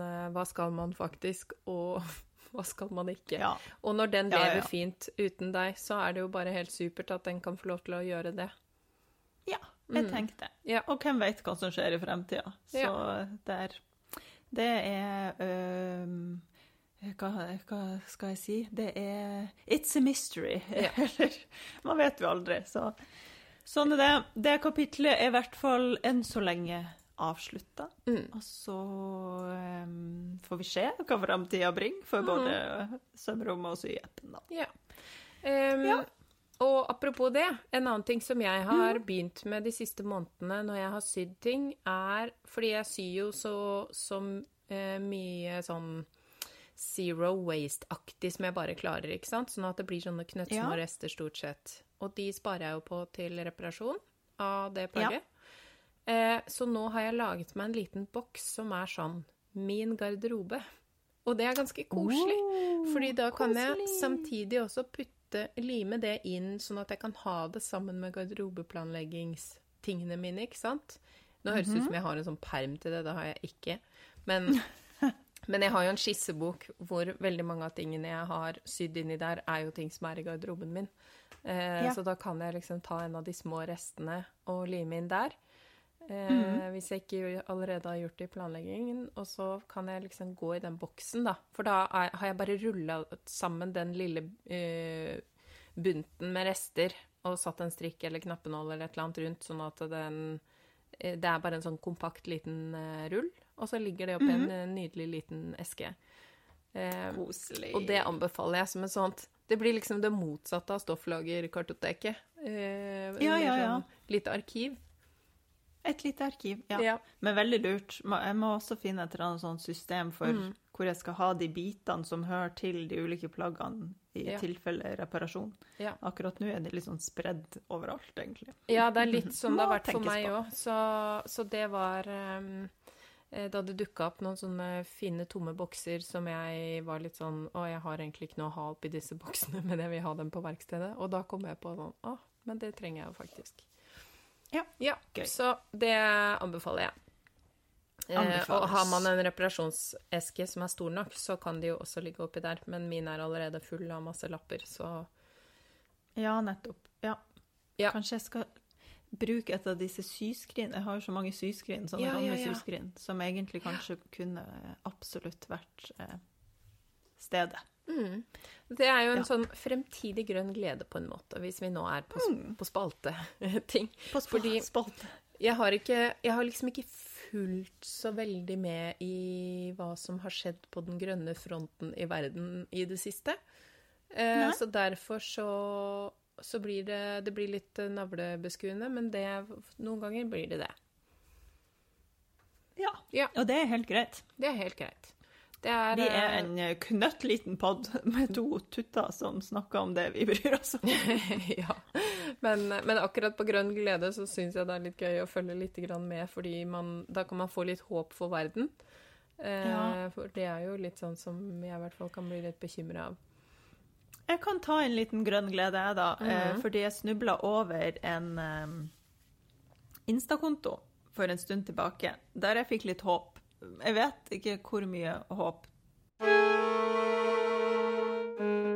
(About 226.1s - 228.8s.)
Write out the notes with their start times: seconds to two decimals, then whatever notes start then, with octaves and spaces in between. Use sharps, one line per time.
226.22 A3 G#4 G#5
226.59 A#4
228.38 G#3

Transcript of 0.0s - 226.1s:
eh, Hva skal man faktisk, og hva skal man ikke. Ja. Og når den lever ja. fint uten deg, så er det jo bare helt supert at den kan få lov til å gjøre det. Ja, jeg tenkte. Ja. Og hvem vet hva som skjer i fremtida. Så Ja. der Det er øh, hva, hva skal jeg si? Det er It's a mystery. Eller Man vet jo aldri. Så sånn er det. Det kapitlet er i hvert fall enn så lenge avslutta. Mm. Og så um, får vi se hva framtida bringer for både sømrommet og syepen, da. Ja. Um, Ja. Og apropos det, en annen ting som jeg har begynt med de siste månedene når jeg har sydd ting, er Fordi jeg syr jo så, så eh, mye sånn zero waste-aktig som jeg bare klarer, ikke sant? Sånn at det blir sånne knøttsmå Ja. rester stort sett. Og de sparer jeg jo på til reparasjon av det plagget. Eh, så nå har jeg laget meg en liten boks som er sånn min garderobe. Og det er ganske koselig, Oh, fordi da kan jeg samtidig også putte, lime det inn, sånn at jeg kan ha det sammen med garderobeplanleggingstingene mine, ikke sant? Nå høres det ut som jeg har en sånn perm til det, det har jeg ikke. Men, men jeg har jo en skissebok hvor veldig mange av tingene jeg har sydd inni der, er jo ting som er i garderoben min. Eh, Ja. Så da kan jeg liksom ta en av de små restene og lime inn der. Eh, mm. Hvis jeg ikke allerede har gjort det i planleggingen. Og så kan jeg liksom gå i den boksen, da. For da er, har jeg bare rulla sammen den lille eh, bunten med rester og satt en strikk eller knappenål eller et eller annet rundt, sånn at den eh, Det er bare en sånn kompakt liten eh, rull, og så ligger det oppi en eh, nydelig liten eske. Eh, Koselig. og det anbefaler jeg som et sånt Det blir liksom det motsatte av stofflagerkartoteket. Eh, Ja, ja, ja. Sånn, lite arkiv. Et lite arkiv, ja. Ja. Men veldig lurt. Jeg må også finne et eller annet sånt system for Mm. hvor jeg skal ha de bitene som hører til de ulike plaggene i Ja. tilfelle reparasjon. Ja. Akkurat nå er de litt sånn spredd overalt, egentlig. Ja, det er litt sånn det har vært for meg òg. Så, så det var eh, Da det dukka opp noen sånne fine, tomme bokser som jeg var litt sånn Å, jeg har egentlig ikke noe å ha oppi disse boksene, men jeg vil ha dem på verkstedet. Og da kom jeg på sånn Å, men det trenger jeg jo faktisk. Ja. Ja, Gøy. så det anbefaler jeg. Eh, og har man en reparasjonseske som er stor nok, så kan de jo også ligge oppi der. Men min er allerede full av masse lapper, så Ja, nettopp. Ja. Ja. Kanskje jeg skal bruke et av disse syskrin. Jeg har jo så mange syskrin, sånne Ja, ja, gamle ja. syskrin, som egentlig kanskje kunne absolutt vært eh, stedet. Det er jo en Ja. sånn fremtidig grønn glede, på en måte, hvis vi nå er på, på spalte-ting. På sp Fordi- spalte. Jeg har, ikke, jeg har liksom ikke fulgt så veldig med i hva som har skjedd på den grønne fronten i verden i det siste. Eh, så derfor så, så blir det, det blir litt eh, navlebeskuende, men det, noen ganger blir det det. Ja. Ja. Og det er helt greit. Det er helt greit. Det er, Vi er eh, en eh, knøttliten pod med to tutter som snakker om det vi bryr oss om. ja. Men, men akkurat på grønn glede så syns jeg det er litt gøy å følge litt med, fordi man, da kan man få litt håp for verden. Eh, Ja. For det er jo litt sånn som jeg i hvert fall kan bli litt bekymra av. Jeg kan ta en liten grønn glede, jeg, da. Mm -hmm. Fordi jeg snubla over en um, Insta-konto for en stund tilbake, der jeg fikk litt håp. Jeg vet ikke hvor mye håp